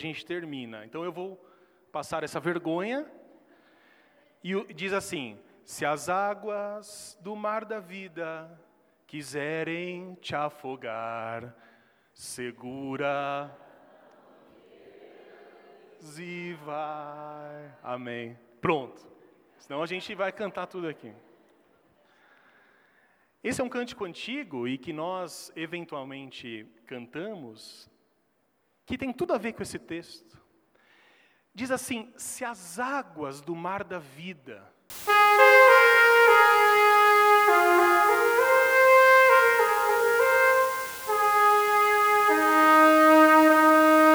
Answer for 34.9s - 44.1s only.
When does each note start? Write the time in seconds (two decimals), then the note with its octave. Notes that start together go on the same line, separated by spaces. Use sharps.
35.08 G#4
35.39 C5
35.68 A#4
36.28 G#4
37.49 F4
37.79 G#4
38.09 A#4
38.39 C5
39.30 A#4
39.59 G#4
39.89 A#4
40.20 C5
41.09 G#4
42.30 D#4
43.50 D#4